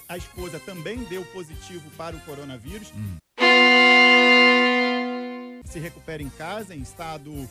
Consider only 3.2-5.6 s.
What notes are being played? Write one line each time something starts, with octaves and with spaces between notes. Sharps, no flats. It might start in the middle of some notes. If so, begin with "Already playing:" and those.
B3 F4